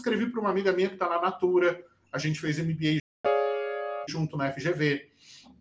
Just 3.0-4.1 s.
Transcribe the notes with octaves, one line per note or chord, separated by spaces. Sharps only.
G#4 C#5 D5 F5